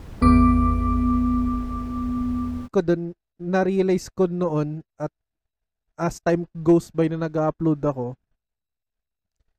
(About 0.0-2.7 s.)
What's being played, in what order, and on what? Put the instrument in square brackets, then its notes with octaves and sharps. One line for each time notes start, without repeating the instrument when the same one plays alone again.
[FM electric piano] G#1 E2 B3 D6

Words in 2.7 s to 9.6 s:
ko dun na-realize ko noon at as time goes by na nag-upload ako